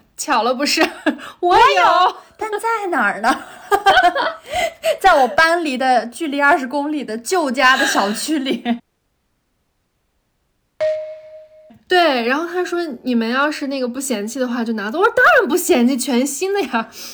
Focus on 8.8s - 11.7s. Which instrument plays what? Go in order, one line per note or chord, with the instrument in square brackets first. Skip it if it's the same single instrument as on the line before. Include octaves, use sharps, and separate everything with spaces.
[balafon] D#5